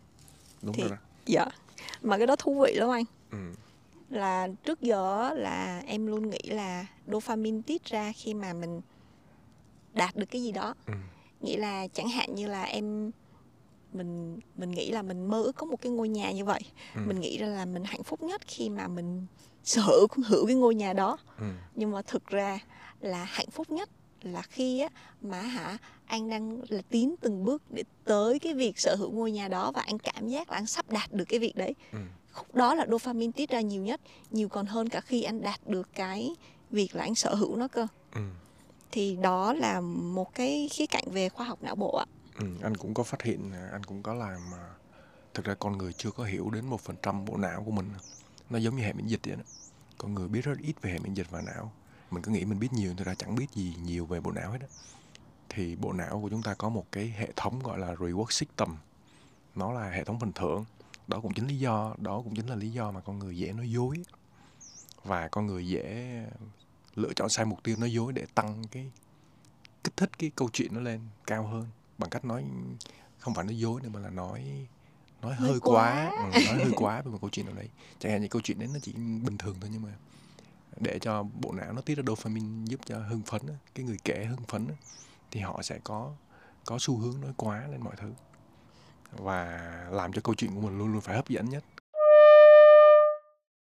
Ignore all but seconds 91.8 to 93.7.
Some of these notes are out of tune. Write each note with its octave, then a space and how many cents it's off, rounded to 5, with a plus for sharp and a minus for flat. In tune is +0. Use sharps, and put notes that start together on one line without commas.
D5 +40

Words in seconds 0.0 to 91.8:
Đúng Thì- rồi đó. dạ mà cái đó thú vị lắm anh Ừ. là trước giờ là em luôn nghĩ là dopamine tiết ra khi mà mình đạt được cái gì đó Ừ. nghĩa là chẳng hạn như là em mình mình nghĩ là mình mơ ước có một cái ngôi nhà như vậy Ừ. mình nghĩ ra là mình hạnh phúc nhất khi mà mình sở hữu hữu cái ngôi nhà đó Ừ. nhưng mà thực ra là hạnh phúc nhất là khi á mà hả anh đang là tiến từng bước để tới cái việc sở hữu ngôi nhà đó và anh cảm giác là anh sắp đạt được cái việc đấy Ừ. khúc đó là dopamine tiết ra nhiều nhất nhiều còn hơn cả khi anh đạt được cái việc là anh sở hữu nó cơ Ừ thì đó là một cái khía cạnh về khoa học não bộ ạ Ừ. Anh cũng có phát hiện, à, anh cũng có làm mà thực ra con người chưa có hiểu đến một phần trăm bộ não của mình. Nó giống như hệ miễn dịch vậy đó. Con người biết rất ít về hệ miễn dịch và não. Mình cứ nghĩ mình biết nhiều, thực ra chẳng biết gì nhiều về bộ não hết á. Thì bộ não của chúng ta có một cái hệ thống gọi là reward system. Nó là hệ thống phần thưởng. Đó cũng chính lý do, đó cũng chính là lý do mà con người dễ nói dối. Và con người dễ lựa chọn sai mục tiêu nói dối để tăng cái kích thích cái câu chuyện nó lên cao hơn. Bằng cách nói không phải nói dối nữa mà là nói nói Hơi quá, quá. Ừ, nói hơi quá về một câu chuyện nào đấy. Chẳng hạn như câu chuyện đấy nó chỉ bình thường thôi nhưng mà để cho bộ não nó tiết ra dopamine giúp cho hưng phấn cái người kể hưng phấn thì họ sẽ có có xu hướng nói quá lên mọi thứ. Và làm cho câu chuyện của mình luôn luôn phải hấp dẫn nhất.